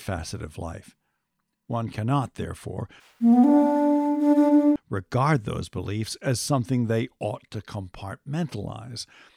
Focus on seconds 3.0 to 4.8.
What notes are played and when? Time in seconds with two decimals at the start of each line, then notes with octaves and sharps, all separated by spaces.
3.21 A#3
3.33 B3
3.44 D4
4.19 D4
4.36 D4
4.52 D4